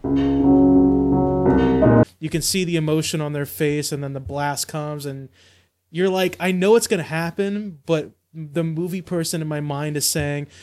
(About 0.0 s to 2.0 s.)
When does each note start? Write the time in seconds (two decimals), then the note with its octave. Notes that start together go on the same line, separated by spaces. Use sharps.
0.04 C#2
0.40 C#3 F#3
0.75 C#2
1.10 C#3 F#3
1.45 C2
1.82 A#2 G#3 D#4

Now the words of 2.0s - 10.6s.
You can see the emotion on their face, and then the blast comes, and you're like, I know it's gonna happen, but the movie person in my mind is saying,